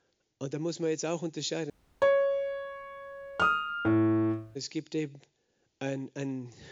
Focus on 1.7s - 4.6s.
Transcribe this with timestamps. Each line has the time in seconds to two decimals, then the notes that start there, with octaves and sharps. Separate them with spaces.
2.02 C#5
3.40 D#6 F6
3.85 A2